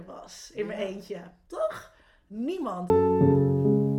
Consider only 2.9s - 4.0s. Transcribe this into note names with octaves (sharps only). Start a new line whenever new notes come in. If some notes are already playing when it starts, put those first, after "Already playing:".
Already playing: F#2 A4 A5
C#3
G#3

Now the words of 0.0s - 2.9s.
was, in mijn Ja. eentje. Toch? Niemand